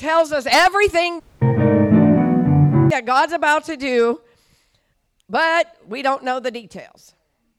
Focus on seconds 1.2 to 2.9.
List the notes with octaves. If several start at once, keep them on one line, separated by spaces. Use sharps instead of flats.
A2 C3 A#4
G#2 A3 D#4 A#4 D5
E3 A3 D4 F#4 D5
F#3 B3
F#2 D3
A2 C#3 F#3 D#4 E4